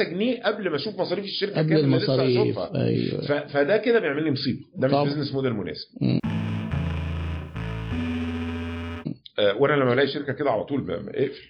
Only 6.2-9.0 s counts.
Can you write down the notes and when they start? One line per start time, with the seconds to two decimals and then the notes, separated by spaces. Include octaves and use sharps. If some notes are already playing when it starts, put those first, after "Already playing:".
6.24 G#2 E3 A3
6.71 E2 C#3 E3
7.55 A1
7.91 F2 B3